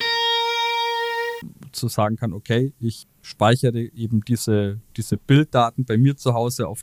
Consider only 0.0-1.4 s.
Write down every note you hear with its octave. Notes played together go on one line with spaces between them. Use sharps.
A#4